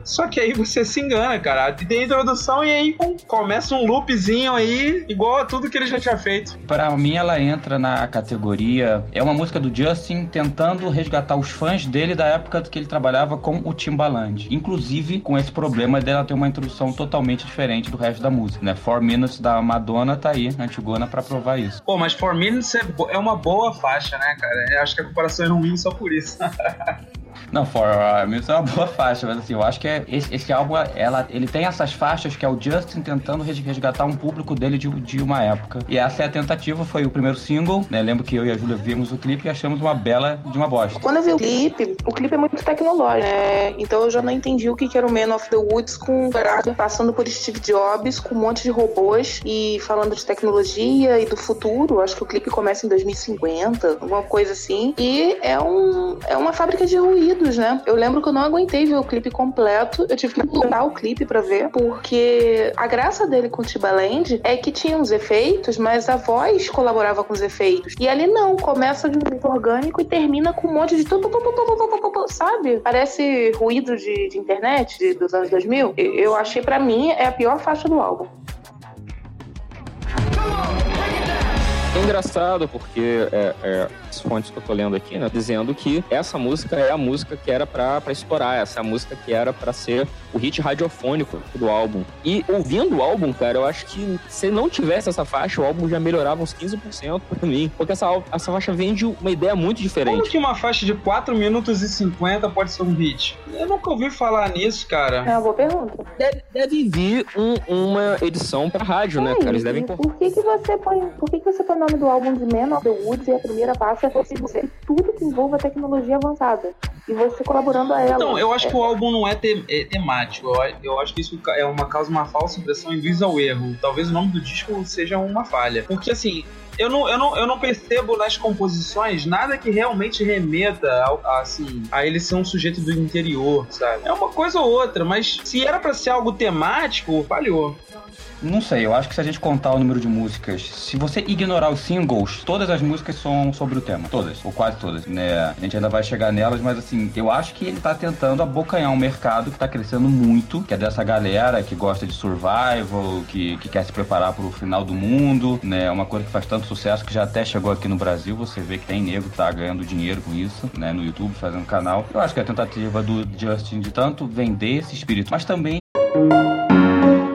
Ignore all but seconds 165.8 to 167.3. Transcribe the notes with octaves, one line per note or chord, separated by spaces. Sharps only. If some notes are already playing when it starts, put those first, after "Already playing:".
C#5
D#3
F5
F#2
C#4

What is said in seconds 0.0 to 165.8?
Só que aí você se engana, cara. Tem a introdução e aí começa um loopzinho aí, igual a tudo que ele já tinha feito. Pra mim, ela entra na categoria. É uma música do Justin tentando resgatar os fãs dele da época que ele trabalhava com o Timbaland. Inclusive com esse problema dela ter uma introdução totalmente diferente do resto da música, né? Four Minutes da Madonna tá aí, Antigona, pra provar isso. Pô, mas For Minutes é, é uma boa faixa, né, cara? Eu acho que a comparação é ruim só por isso. Não, For Minutes é uma boa faixa, mas assim, eu acho que é, esse, esse álbum, ela, ele tem essas faixas que é o Justin tentando res- resgatar um público dele de, de uma época. E essa é a tentativa, foi o primeiro single, né? Lembro que eu e a Júlia vimos o clipe e achamos uma bela de uma bosta. Quando eu vi o clipe, o clipe é muito tecnológico, né? Então eu já não entendi o que que era o Man of the Woods com passando por Steve Jobs, com um monte de robôs e falando de tecnologia e do futuro. Acho que o clipe começa em 2050, alguma coisa assim. E é, um, é uma fábrica de ruídos, né? Eu lembro que eu não aguentei ver o clipe completo, eu tive que mudar o clipe para ver, porque a graça dele com o Timbaland é que tinha uns efeitos, mas a voz colaborava com os efeitos. E ali não, começa de um jeito orgânico e termina com um monte de tudo, sabe? Parece ruído de, de internet de, dos anos 2000. Eu, eu achei para mim é a pior faixa do álbum. É engraçado porque é, é as fontes que eu tô lendo aqui, né, dizendo que essa música é a música que era pra, pra estourar, essa é a música que era pra ser o hit radiofônico do álbum. E ouvindo o álbum, cara, eu acho que se não tivesse essa faixa, o álbum já melhorava uns 15% pra mim, porque essa, essa faixa vende uma ideia muito Como diferente. que uma faixa de 4 minutos e 50 pode ser um hit? Eu nunca ouvi falar nisso, cara. É uma boa pergunta. Deve, deve vir um- uma edição pra rádio, né, cara? Eles devem E por que, que você põe. Por que, que você põe o nome do álbum de Man of the Woods e a primeira faixa se você tudo que envolva tecnologia avançada? E você colaborando a ela. Então, eu acho que o álbum não é, te- é temático. Eu, acho que isso é uma causa uma falsa impressão e induz ao erro. Talvez o nome do disco seja uma falha. Porque assim. Eu não, eu, não, eu não percebo nas composições nada que realmente remeta ao, a, assim, a ele ser um sujeito do interior, sabe? É uma coisa ou outra, mas se era pra ser algo temático, falhou. Não sei, eu acho que se a gente contar o número de músicas, se você ignorar os singles, todas as músicas são sobre o tema. Todas, ou quase todas, né? A gente ainda vai chegar nelas, mas assim, eu acho que ele tá tentando abocanhar um mercado que tá crescendo muito, que é dessa galera que gosta de survival, que, que quer se preparar pro final do mundo, né? Uma coisa que faz tanto sucesso que já até chegou aqui no Brasil, você vê que tem nego que tá ganhando dinheiro com isso, né? No YouTube, fazendo canal. Eu acho que é a tentativa do Justin de tanto vender esse espírito, mas também